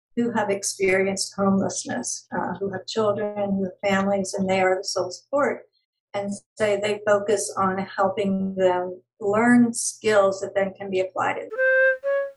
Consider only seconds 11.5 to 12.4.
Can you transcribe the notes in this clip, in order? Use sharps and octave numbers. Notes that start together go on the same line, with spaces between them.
A4
C5
C#5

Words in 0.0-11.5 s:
who have experienced homelessness, uh, who have children, who have families, and they are the sole support. And so they focus on helping them learn skills that then can be applied in